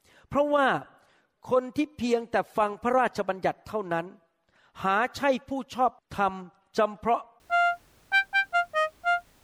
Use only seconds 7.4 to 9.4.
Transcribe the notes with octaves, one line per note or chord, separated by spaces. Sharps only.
F5
G5
G5
F5
D#5
F5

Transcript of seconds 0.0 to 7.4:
เพราะว่าคนที่เพียงแต่ฟังพระราชบัญญัติเท่านั้นหาใช่ผู้ชอบธรรมจำเพราะ